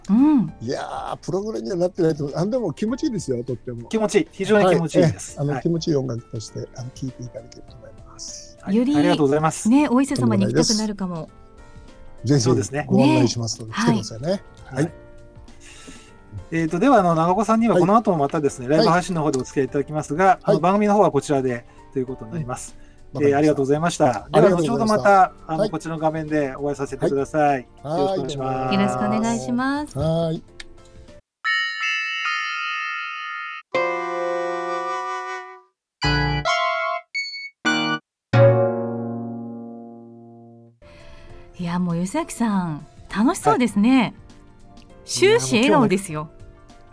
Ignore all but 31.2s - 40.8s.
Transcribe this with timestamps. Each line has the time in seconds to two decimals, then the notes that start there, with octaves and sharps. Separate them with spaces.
31.45 E6 A6 A#6 C#7 F7 F#7
31.81 E6 A#6 C7 C#7 E7 F7
32.25 D#6 F6 A#6 D#7
33.75 F3 F#4 C5 B5 D6
36.02 A#1 D3 G#5 B5 F#6 D7
36.45 E5 F5 C6 C#6
37.15 C#7
37.65 A#2 D#3 D6 F#6
38.33 A#2 C#4 F#4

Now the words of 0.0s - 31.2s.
うん。いやープログラムにはなってないと思う。あでも気持ちいいですよとっても。気持ちいい、非常に気持ちいいです。はええあの、はい。気持ちいい音楽としてあの聞いていただけると思います。はい。よりありがとうございます。ねお伊勢様に行きたくなるかも。ぜひそうですね。ご案内しますので、ね。来てくださいね。はいえー、とではあの長岡さんにははい。この後もまたですね、ライブ配信の方でお付き合いいただきますが、あのはい番組の方はこちらでということになります。わかりました。えーありがとうございました。でありがとうございました。は後ほどまたあの、はい。こちらの画面でお会いさせてください。はよろしくお願いします。よろしくお願いします。はーい。